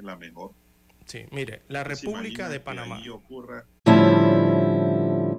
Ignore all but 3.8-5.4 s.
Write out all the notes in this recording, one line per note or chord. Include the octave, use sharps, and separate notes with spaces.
A2 D3 F3 G3 C#4 E4